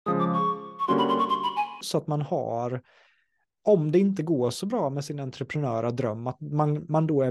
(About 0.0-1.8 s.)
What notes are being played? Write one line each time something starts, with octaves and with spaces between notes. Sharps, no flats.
C#3 F3 G#3 D#6
D6
C#6
C#6
D3 G3 A#3 C#4 F#4 C6
B5
C6
C#6
C6
B5
G#5